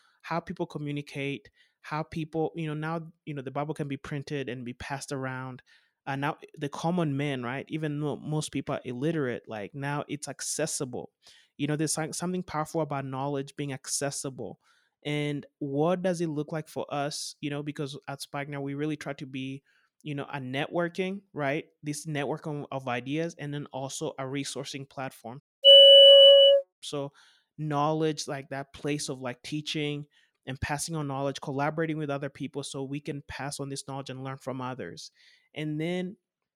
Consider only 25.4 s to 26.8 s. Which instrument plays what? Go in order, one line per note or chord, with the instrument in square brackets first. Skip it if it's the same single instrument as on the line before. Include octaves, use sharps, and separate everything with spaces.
[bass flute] C#5 [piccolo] F#7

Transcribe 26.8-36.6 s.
So knowledge like that place of like teaching and passing on knowledge collaborating with other people so we can pass on this knowledge and learn from others. And then